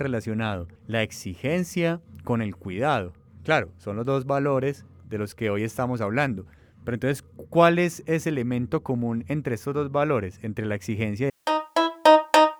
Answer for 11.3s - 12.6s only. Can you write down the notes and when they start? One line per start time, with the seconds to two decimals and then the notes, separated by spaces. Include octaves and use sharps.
11.47 D#4
11.76 E4
12.05 D#4
12.34 D#4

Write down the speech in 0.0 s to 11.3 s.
relacionado la exigencia con el cuidado. Claro, son los dos valores de los que hoy estamos hablando. Pero entonces, ¿cuál es ese elemento común entre estos dos valores, entre la exigencia